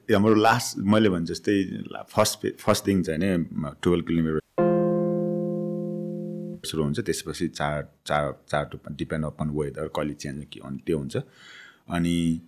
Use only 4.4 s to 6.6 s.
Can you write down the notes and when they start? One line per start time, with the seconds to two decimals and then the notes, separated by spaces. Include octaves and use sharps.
4.58 E3 G#3 F4 C5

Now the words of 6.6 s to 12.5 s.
सुरु हुन्छ त्यसपछि चार चार चार टु डिपेन्ड अपन वेदर कहिले चेन्ज के त्यो हुन्छ। अनि